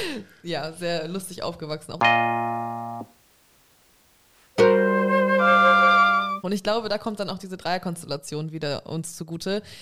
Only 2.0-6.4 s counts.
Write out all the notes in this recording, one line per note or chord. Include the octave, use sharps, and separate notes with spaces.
A#2 F4 D#5
G3 F#4 A#4 C5
F5 D6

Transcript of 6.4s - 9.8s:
Und ich glaube, da kommt dann auch diese Dreierkonstellation wieder uns zugute.